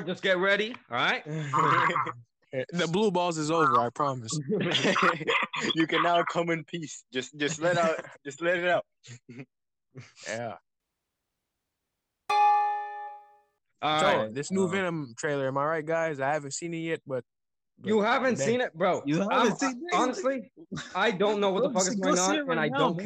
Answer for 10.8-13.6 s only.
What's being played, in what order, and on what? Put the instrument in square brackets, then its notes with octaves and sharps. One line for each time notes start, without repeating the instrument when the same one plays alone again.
[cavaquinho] G#4 D5 G#5 D6